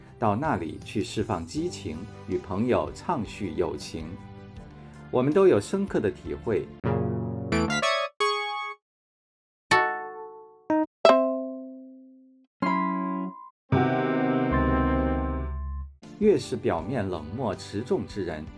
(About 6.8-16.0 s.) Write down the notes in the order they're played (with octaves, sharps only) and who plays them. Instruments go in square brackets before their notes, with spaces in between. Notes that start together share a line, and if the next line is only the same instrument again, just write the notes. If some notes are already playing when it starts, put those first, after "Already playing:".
[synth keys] F#2 A#2 C#3
E2 E3 A3 D7
D2 F5 B6
C#5 D5 E5 C#6 D#6 G#6
G#4 C#6
[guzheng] F#4 A4
[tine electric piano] D#4
[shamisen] C4 E5
[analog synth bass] F#3 [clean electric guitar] C#4 E4 [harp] B5 C6
[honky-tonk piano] C3 F#4 [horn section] D#3 B3 C4
[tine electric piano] C#2 C6 A6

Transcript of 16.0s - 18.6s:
越是表面冷漠持重之人，